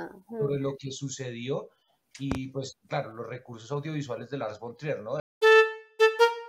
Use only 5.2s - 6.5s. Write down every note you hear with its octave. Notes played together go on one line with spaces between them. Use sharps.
A4
A4
A#4